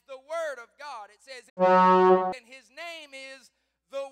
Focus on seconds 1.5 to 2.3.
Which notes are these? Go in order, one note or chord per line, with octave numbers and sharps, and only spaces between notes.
F#3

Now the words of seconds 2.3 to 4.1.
and his name is the